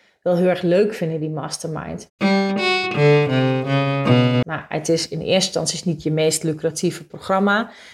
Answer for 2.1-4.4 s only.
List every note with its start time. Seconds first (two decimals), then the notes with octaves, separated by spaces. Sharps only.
2.20 G3
2.60 F#4
2.95 D3
3.30 C3
3.67 C#3
4.05 B2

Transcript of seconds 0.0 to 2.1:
wel heel erg leuk vinden, die mastermind.